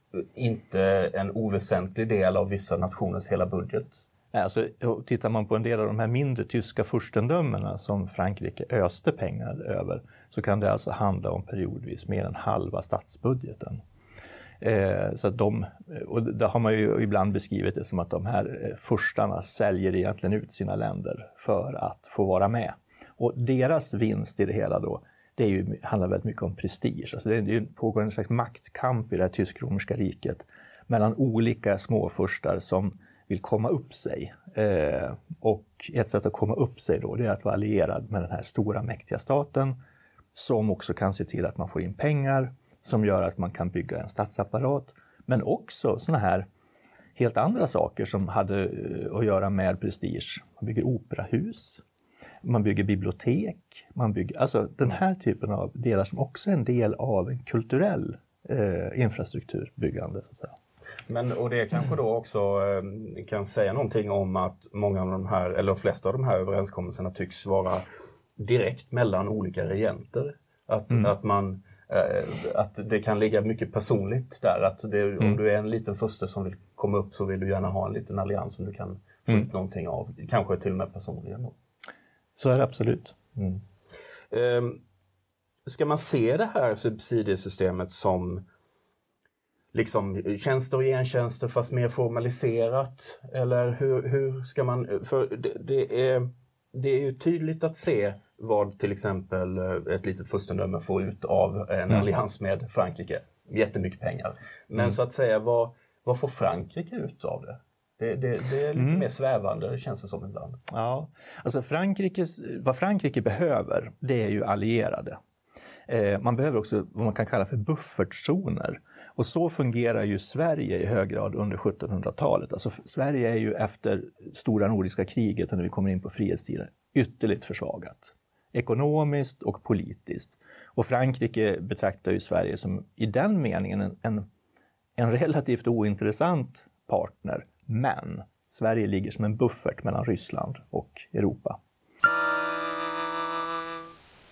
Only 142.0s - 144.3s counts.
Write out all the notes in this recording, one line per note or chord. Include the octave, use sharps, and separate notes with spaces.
E3 D#4 D5 D6 F6